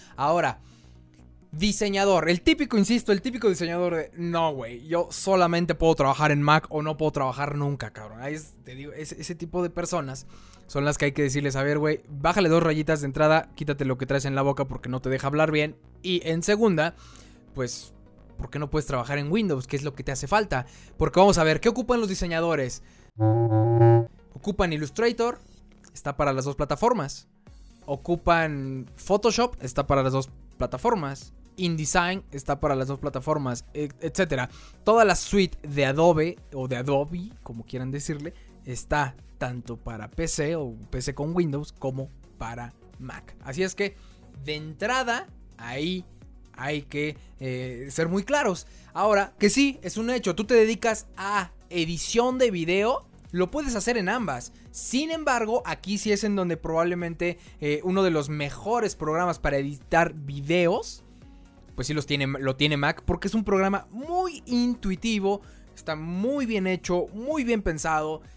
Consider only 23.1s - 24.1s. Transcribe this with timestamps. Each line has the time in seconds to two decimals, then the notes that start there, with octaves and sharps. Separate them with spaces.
23.19 A2
23.34 A#2
23.48 A2
23.64 A#2
23.80 A#2